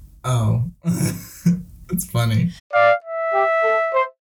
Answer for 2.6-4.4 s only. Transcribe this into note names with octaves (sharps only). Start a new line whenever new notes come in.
D5 F5
E5
G4
A4
C5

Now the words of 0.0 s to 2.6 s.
Oh. It's funny.